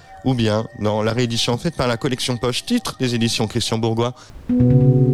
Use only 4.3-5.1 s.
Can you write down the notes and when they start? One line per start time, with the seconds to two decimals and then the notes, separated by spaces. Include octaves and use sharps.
4.49 B3
4.60 B2
4.70 C#3
4.81 C3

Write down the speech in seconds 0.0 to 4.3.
ou bien dans la réédition faite par la collection Poche Titre des éditions Christian Bourgois,